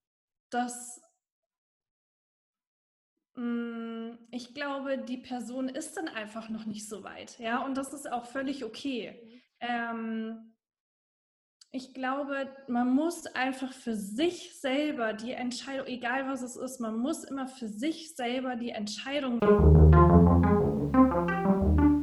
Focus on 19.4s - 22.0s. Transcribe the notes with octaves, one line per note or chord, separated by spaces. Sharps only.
G#3
D#2
D#2
F3
F2
F2
G#3
D2
D2
C4
F3
G4
G3
D#2
D4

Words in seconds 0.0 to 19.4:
dass mm, ich glaube, die Person ist dann einfach noch nicht so weit. Ja, und das ist auch völlig okay. Mhm. Ähm, ich glaube, man muss einfach für sich selber die Entscheidung, egal was es ist, man muss immer für sich selber die Entscheidung